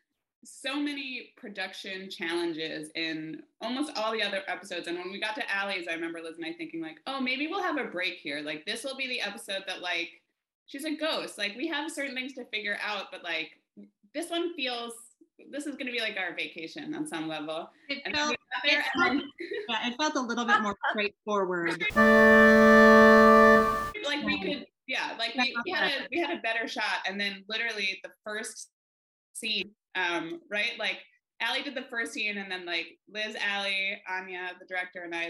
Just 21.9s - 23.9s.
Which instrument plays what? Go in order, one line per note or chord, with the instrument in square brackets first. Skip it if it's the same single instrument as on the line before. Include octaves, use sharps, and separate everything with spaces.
[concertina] A3 D5